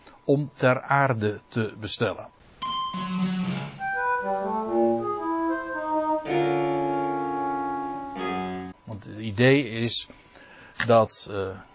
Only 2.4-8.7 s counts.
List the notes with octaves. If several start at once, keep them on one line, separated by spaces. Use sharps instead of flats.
C6
F#3
F#3
C#2
G5
B4
G3
A3
A#2
G#4
E4
C5
D#4
D#4
D3 C#4 F4 A#4
F#2 G#4